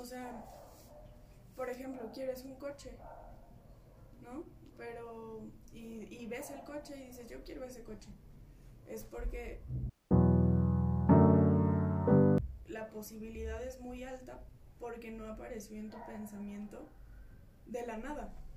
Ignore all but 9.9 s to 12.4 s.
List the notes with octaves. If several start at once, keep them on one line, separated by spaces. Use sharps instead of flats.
E2 B2 F#3 B3
F#2 D3 F#3 A3
G2 D3 G3 B3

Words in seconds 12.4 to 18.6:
la posibilidad es muy alta porque no apareció en tu pensamiento de la nada,